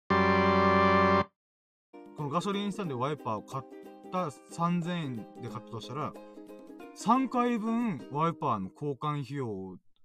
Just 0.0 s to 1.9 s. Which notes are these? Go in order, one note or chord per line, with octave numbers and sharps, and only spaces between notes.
F#2 G3 D5 C6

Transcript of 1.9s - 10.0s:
このガソリンスタンドでワイパーを買っ た3000円で買ったとしたら、3回分ワイパーの交換費用